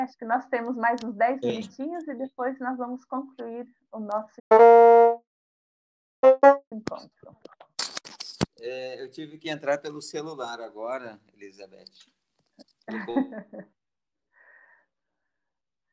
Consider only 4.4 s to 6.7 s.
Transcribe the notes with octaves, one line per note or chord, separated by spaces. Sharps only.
A3
A#3
C4
C#4